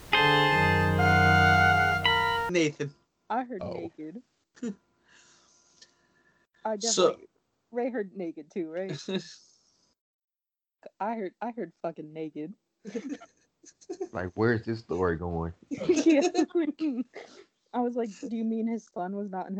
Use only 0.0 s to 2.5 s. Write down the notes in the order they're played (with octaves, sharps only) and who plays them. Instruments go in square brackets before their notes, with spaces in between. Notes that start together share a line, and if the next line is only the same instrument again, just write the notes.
[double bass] D3 [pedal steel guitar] G#4 C5 [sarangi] A5
[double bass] F#2 D#3
[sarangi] F5 [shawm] F#5
[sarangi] A#4 [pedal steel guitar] B5